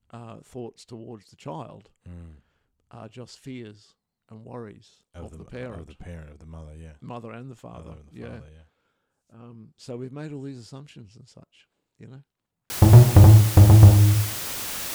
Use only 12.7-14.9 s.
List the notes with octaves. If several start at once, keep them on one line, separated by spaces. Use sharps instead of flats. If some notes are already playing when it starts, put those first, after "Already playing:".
A2
B2
G#2
A2
G#2
A2
G#2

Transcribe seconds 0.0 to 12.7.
Uh, thoughts towards the child. Mm. Are just fears and worries of, the, mo- parent, Of the parent, of the mother, yeah. mother and the father. Mother and the yeah. father, yeah. Um, so we've made all these assumptions and such, you know,